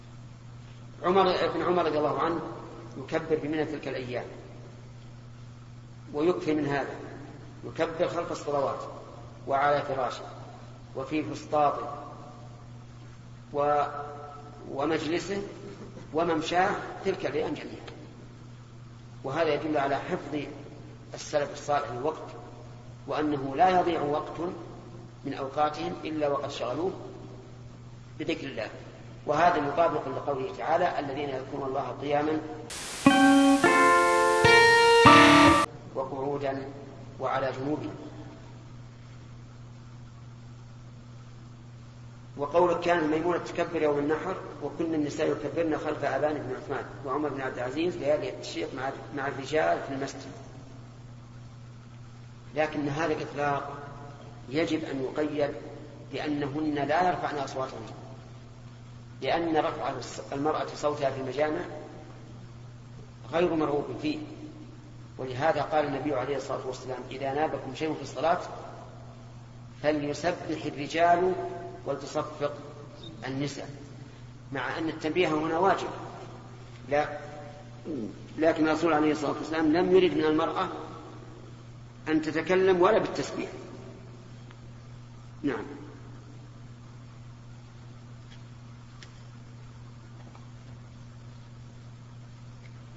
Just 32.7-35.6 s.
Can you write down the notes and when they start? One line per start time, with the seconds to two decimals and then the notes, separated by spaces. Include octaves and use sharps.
33.06 C#4 G5
33.64 F4 A4 C5
34.45 A#4
35.06 D4 E4 A#5 D6 E6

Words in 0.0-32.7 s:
عمر بن عمر رضي الله عنه يكبر بمنى تلك الأيام ويكفي من هذا. يكبر خلف الصلوات وعلى فراشه وفي فسطاطه و ومجلسه وممشاه تلك الأيام جميعا. وهذا يدل على حفظ السلف الصالح للوقت وأنه لا يضيع وقت من أوقاتهم إلا وقد شغلوه بذكر الله. وهذا مطابق لقوله تعالى الذين يذكرون الله قياما